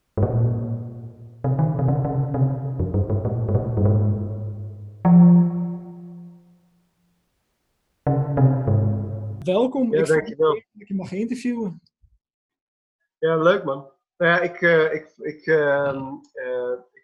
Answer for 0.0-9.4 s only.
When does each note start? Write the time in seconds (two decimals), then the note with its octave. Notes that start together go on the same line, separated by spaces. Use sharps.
0.17 G#2
0.23 A#2
1.44 C3
1.59 D#3
1.79 C3
1.88 C#3
2.05 C#3
2.34 C3
2.80 F2
2.94 G2
3.10 G#2
3.25 A#2
3.49 G#2
3.55 A#2
3.77 G2
3.85 G#2
5.05 F3
8.07 C#3
8.37 C3
8.67 G#2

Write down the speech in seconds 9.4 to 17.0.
welkom, ja, ik dankjewel. dat ik je mag interviewen. Ja, leuk man. Nou ja, ik, ik, ik, ehm, ik